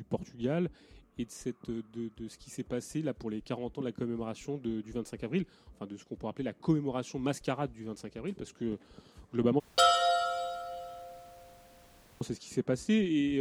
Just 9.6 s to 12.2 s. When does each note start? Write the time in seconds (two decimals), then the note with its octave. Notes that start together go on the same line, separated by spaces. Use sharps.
9.78 C5 F5 E6 F6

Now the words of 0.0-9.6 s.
Portugal, et de, cette, de, de ce qui s'est passé là pour les 40 ans de la commémoration du 25 avril, enfin de ce qu'on pourrait appeler la commémoration mascarade du 25 avril, parce que globalement